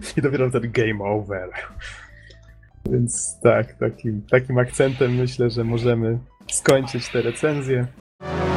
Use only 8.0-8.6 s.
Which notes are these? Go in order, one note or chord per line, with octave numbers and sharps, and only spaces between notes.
E2 C#3 F#3 D5